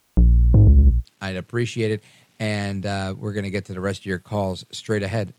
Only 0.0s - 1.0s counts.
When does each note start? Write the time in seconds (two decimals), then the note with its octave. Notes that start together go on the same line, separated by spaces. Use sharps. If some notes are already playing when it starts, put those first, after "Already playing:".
0.17 A#1
0.54 G#2
0.67 C#2